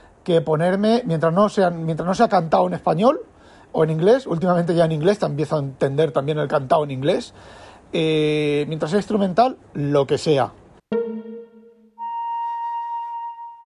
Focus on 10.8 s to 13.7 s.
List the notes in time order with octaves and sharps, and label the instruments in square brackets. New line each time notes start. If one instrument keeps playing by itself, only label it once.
[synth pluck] A3 A#4
[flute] A#5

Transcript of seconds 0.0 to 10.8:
que ponerme, mientras no, sea, mientras no sea cantado en español o en inglés, últimamente ya en inglés te empiezo a entender también el cantado en inglés, eh, mientras sea instrumental, lo que sea,